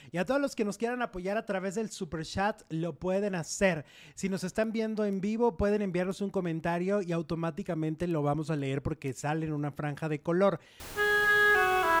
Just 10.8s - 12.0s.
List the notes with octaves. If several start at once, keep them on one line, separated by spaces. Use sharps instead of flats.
G#4
G#4
F#4
E4